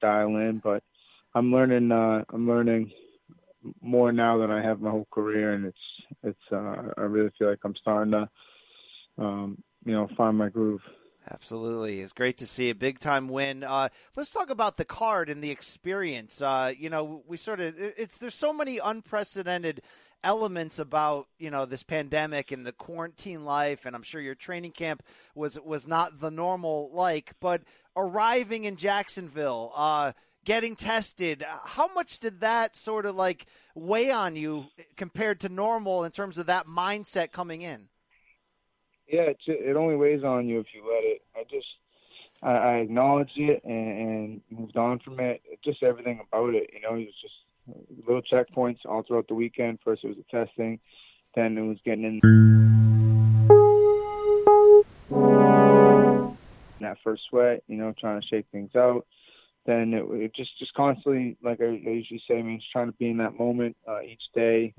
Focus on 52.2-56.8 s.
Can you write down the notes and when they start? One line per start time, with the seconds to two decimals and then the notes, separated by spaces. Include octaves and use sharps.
52.23 A2
53.50 G#4
54.47 G#4
55.11 C#3 G3 G#3 B3